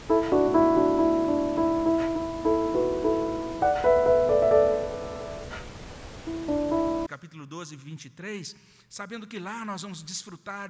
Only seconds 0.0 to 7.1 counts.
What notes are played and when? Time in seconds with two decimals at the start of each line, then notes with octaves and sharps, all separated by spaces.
0.09 E4 A4
0.32 D4 F#4
0.48 D4
0.54 E4
0.76 D4 F#4
0.99 E4
1.28 D4
1.57 E4
1.86 E4
2.15 E4
2.45 E4 A4
2.74 F#4 B4
3.04 E4 A4
3.62 D5 F#5
3.84 B4 E5
4.06 B4 E5
4.29 A4 D5
4.42 E5
4.51 A4 D5
6.27 E4
6.48 D4
6.71 E4